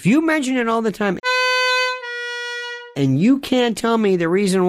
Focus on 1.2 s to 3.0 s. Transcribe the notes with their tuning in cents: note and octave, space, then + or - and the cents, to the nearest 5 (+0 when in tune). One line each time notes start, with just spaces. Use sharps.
B4 +45
B4 -45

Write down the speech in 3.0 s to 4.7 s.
and you can't tell me the reason